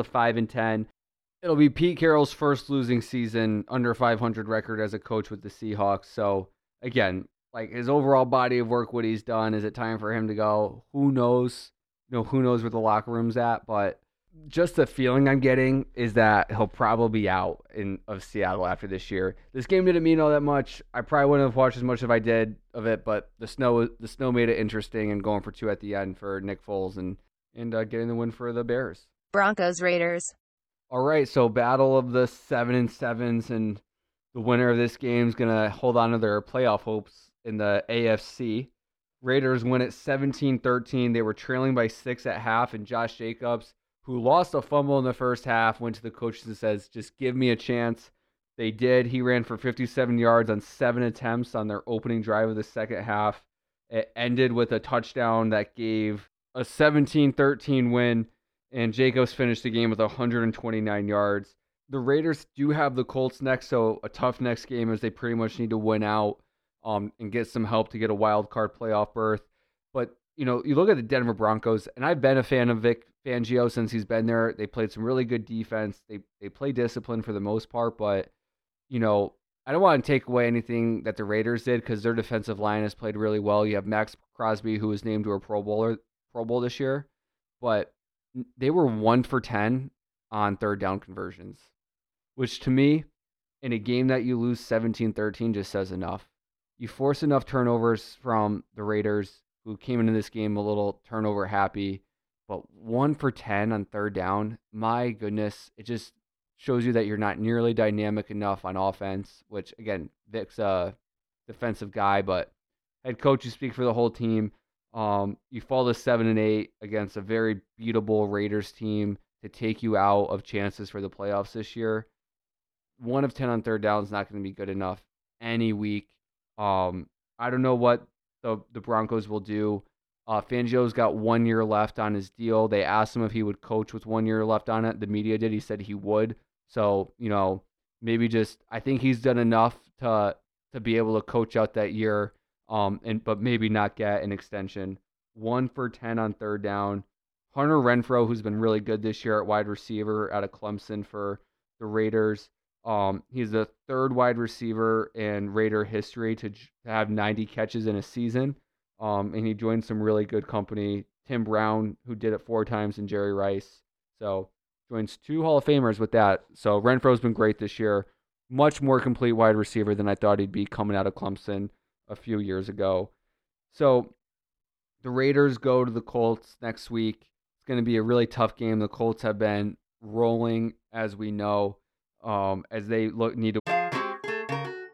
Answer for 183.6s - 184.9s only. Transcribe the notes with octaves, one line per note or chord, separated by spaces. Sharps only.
F3 G#4 D5 F5
D#3 F#3 G#3 C4 F#4 G4
A3 G#4
C#3 A#4
F#4